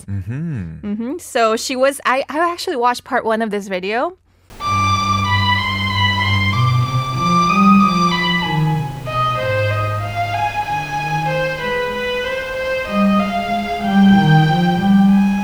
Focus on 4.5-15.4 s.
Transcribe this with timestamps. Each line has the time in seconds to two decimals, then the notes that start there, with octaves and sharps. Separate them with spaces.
4.62 G2 D6
4.95 G2
5.26 G2 B5
5.58 G2 C6
5.89 G2 B5
6.21 G2 C6
6.52 B2 D6
6.85 C3 D6
7.17 F3 D6
7.48 G3 D#6
7.80 F3 D6
8.12 B5
8.43 D#3 G#5
8.75 C3
9.06 B2 D#5
9.38 G#2 C5
9.71 D#5
10.02 F5
10.34 G#5
10.66 D3 G#5
10.97 D#3
11.29 C5
11.61 G#3 B4
11.93 B4
12.25 C5
12.57 C5
12.88 G3 D#5
13.20 G#3 F5
13.51 G#3
13.83 G3 G5
14.15 D#3
14.47 F3
14.79 G3
15.10 G#5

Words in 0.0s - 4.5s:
Mm-hmm. hmm So she was, I, I actually watched part one of this video,